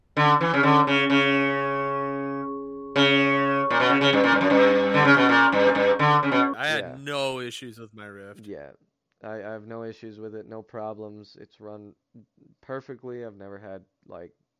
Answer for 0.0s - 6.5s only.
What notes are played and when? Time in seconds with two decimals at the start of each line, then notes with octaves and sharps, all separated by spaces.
0.17 D3
0.41 E3
0.54 C#3
0.63 D3
0.87 C#3
1.10 C#3
2.96 C#3
3.70 A#2
3.80 B2
3.90 C#3
4.01 C#3
4.13 G2
4.24 A#2
4.32 G2
4.41 F#2
4.50 G2
4.94 D3
5.05 C#3
5.17 B2
5.29 A#2
5.52 G2
5.67 A#2
5.75 G2
5.99 D3
6.23 C#3
6.32 B2